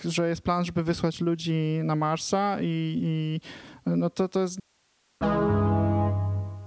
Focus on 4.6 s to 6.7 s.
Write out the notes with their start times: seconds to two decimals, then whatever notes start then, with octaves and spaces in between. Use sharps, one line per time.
5.21 C#2 E3 G#3
5.49 G2